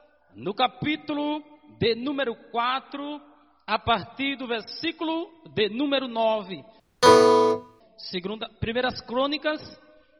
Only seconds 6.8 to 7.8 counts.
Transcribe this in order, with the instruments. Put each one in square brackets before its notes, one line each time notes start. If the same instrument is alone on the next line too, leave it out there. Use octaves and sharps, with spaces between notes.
[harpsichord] A2 B3